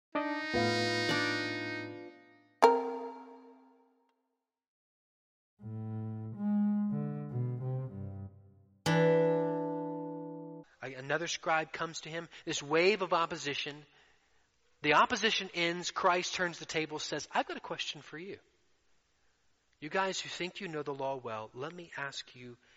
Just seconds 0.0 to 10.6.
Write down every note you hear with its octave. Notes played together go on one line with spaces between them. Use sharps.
D4 D#4 D5 D#5
A2 B3 F4 B4 F5
D4 D5
C4 A#4
A2
G#3
D3
B2
C3
G2
E3 D4